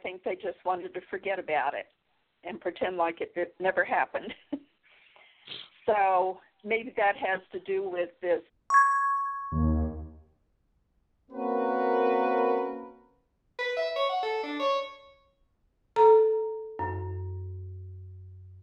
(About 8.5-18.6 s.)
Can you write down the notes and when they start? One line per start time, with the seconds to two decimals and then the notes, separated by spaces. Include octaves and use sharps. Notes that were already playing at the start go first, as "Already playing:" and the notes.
8.70 C#6 G#6
9.52 D#2
11.31 A#3 C4 C#4 F#4 A#4 B4
13.58 B4
13.76 E5
13.96 C#5
14.09 F#5
14.22 A4
14.43 D4
14.59 C#5
15.96 A4 A#5
16.79 F#2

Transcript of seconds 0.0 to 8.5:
think they just wanted to forget about it and pretend like it, it never happened. so maybe that has to do with this